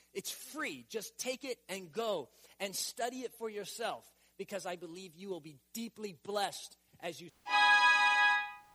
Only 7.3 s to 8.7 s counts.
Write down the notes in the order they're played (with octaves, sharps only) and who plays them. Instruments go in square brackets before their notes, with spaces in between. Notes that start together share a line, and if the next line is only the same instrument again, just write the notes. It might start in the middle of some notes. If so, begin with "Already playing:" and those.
[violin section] G#5 B5 D#6 G#6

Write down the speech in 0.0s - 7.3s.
It's free. Just take it and go and study it for yourself because I believe you will be deeply blessed as you